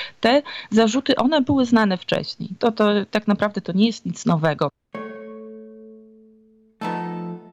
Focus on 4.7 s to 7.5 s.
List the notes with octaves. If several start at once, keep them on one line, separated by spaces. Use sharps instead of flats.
A3 C#5
F3 A3 B3 D#4 A4